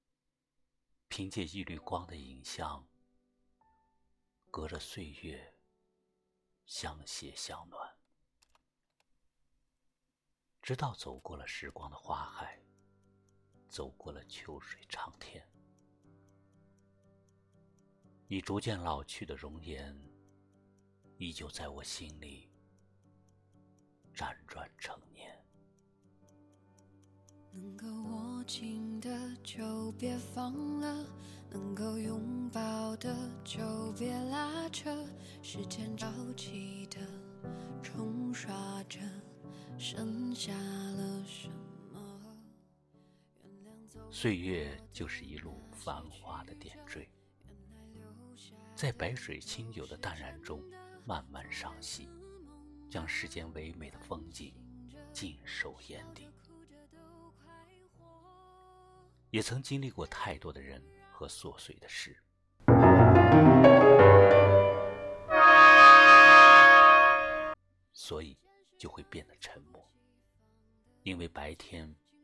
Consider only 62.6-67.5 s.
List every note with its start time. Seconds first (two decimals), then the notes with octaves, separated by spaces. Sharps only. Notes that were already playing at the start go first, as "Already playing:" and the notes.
62.68 D#1
62.82 F#2
62.99 A#1
63.15 F4
63.32 D#3
63.45 C3
63.64 C#5
63.81 G#4
63.99 G2
64.31 D5
65.31 D#4 F4 C#5 D#5 D#6